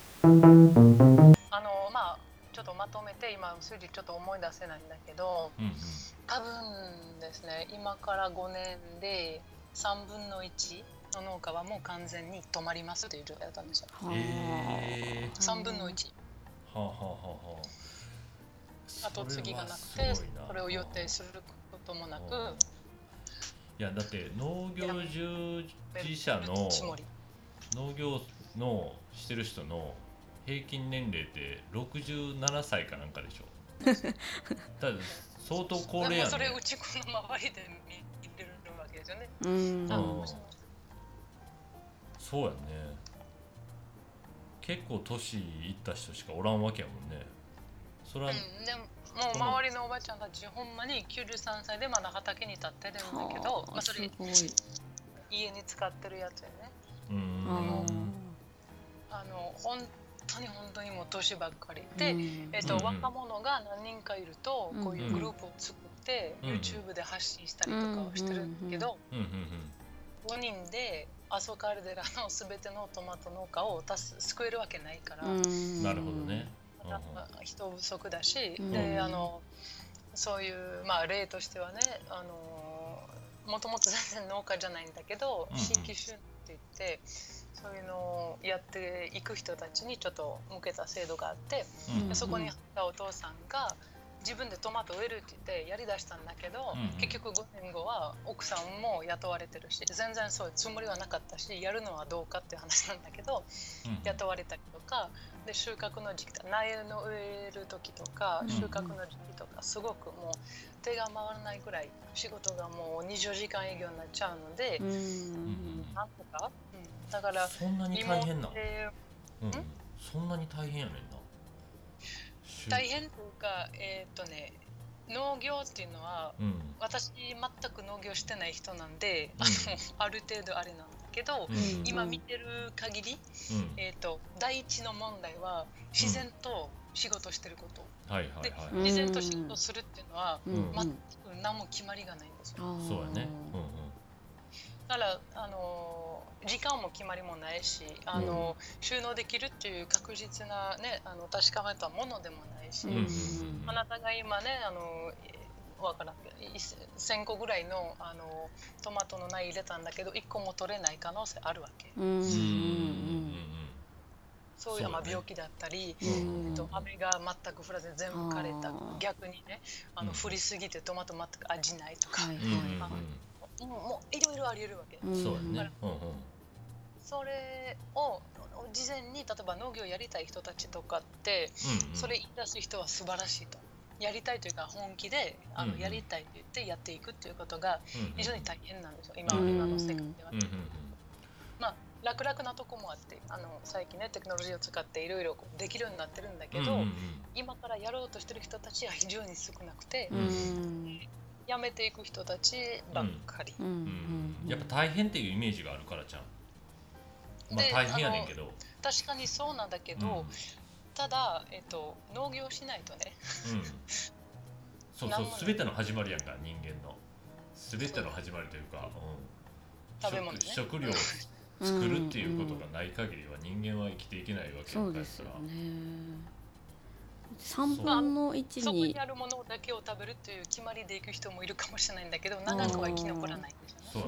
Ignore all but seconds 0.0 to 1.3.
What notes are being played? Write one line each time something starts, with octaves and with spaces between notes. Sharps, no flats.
E3
E3
A#2
C3
D#3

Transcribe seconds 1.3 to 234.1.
あのまあちょっとまとめて今数字ちょっと思い出せないんだけど、うんうん。多分ですね今から5年で 3分の1の農家はもう完全に止まりますという状態だったんですよ。はあえー。3分の1 はあはあはあはあ。後継ぎがなくてごいな。これを予定することもなく。うんいやだって農業従事者の農業のしてる人の 平均年齢って67歳かなんかでしょ。だから相当高齢でやんねもそれうちこの周りで見てるわけですよね、うん。うん。あそうやんね。結構年いった人しかおらんわけやもんね。それは、うん、でももう周りのおばちゃんたちほんまに93歳でまだ畑に立ってるんだ けど、はあまあ、それすごい。家に使ってるやつやね。うーん。ああの本当に本当にもう年ばっかりーで、うん。えっとうん。うん若者が何人かいると、うん。こういうグループを作って、うん。YouTube で発信したりとかをしてるんだけど、うんうん 5人で阿蘇カルデラの全てのトマト農家を助救えるわけないから、なるほどね。人不足だし、うん。であのそういう、まあ、例としてはねあのもともと全然農家じゃないんだけど、新規収って言ってそういうのをやっていく人たちにちょっと向けた制度があって。うんでそこに入ったお父さんが自分でトマト植えるって言ってやりだしたんだけど、うんうん。結局5年後は奥さんも雇われてるし全然そういうつもりはなかったしやるのはどうかっていう話なんだけど うん雇われたりとか で収穫の時期苗の植える時とかうん収穫の時期とかすごくもう手が回らないぐらい仕事がもう24時間営業になっちゃうので、うん。うんなんとか、うん、だからそんなに大変なうん。そんなに大変やねんな大変というかえっ、とね農業っていうのはうん。私全く農業してない人なんで、うん。あのある程度あれなんだけど、うん。今見てる限り、うん。えー、と第一の問題は自然と仕事してること、はいはいはい。うん。自然と仕事するっていうのは、全く何も決まりがないんですよ。そうやね。うんだから、あのー時間も決まりもないし、あのー収納できるっていう確実な、ね、あの確かめたものでもないし、うんうんうん。あなたが今ね、あのーわからん。けどい1000個ぐらいの、あのートマトの苗入れたんだけど1個も取れない可能性あるわけ。うんうんうんうん。そういうまあ病気だったり、うんえっと、雨が全く降らずに全部枯れた逆にねあのうん降りすぎてトマト全く味ないとか、もうもういろいろありえるわけ、いそうやね。うんうん。それを事前に例えば農業やりたい人たちとかって、うんうん。それ言い出す人は素晴らしいと。やりたいというか本気であの、うんうん。やりたいって言ってやっていくっていうことが非常に大変なんですよ今,、うん今の世界では。うんうん。まあ楽々なとこもあってあの最近ねテクノロジーを使っていろいろできるようになってるんだけど、うんうんうん。今からやろうとしてる人たちは非常に少なくて、うんやめていく人たちばっかり、うん。うん。やっぱ大変っていうイメージがあるからじゃん。まあで大変やねんけど。確かにそうなんだけど、ただ、えっと、農業しないとね。うん。うんそうそう全ての始まりやんか人間の。全ての始まりというか、う。ん、食べ物ね。食食料を作るっていうことがない限りは人間は生きていけないわけやそうからですよね三分の一そこににあるものだけを食べるという決まりでいく人もいるかもしれないんだけど長くは生き残らないんですよね。